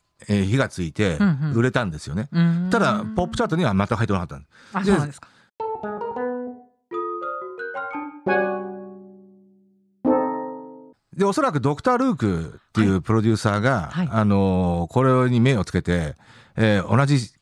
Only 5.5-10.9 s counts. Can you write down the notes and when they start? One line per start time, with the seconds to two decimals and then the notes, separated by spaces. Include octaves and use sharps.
5.60 A4
5.83 G#3
6.01 A#4
6.16 B3
6.91 F4 A4 D#6
7.21 C5 D5 D#6 F6
7.42 F#4
7.58 A#4 F#6 G6
7.74 C#5 G5 C6 F6
7.91 D4 A5 D#6 C#7
8.26 G3 F#4 C#5 F#5 G#5
10.05 C4 D#4 A4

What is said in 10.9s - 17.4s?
で、おそらくドクター・ルークっていうプロデューサーが、はいあのーこれに目をつけて、えー同じ